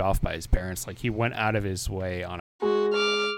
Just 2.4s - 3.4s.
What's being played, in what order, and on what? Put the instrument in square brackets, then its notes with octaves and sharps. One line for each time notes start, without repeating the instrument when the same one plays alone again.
[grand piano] G#3 [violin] F#4 [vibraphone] G#4
[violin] D6 F6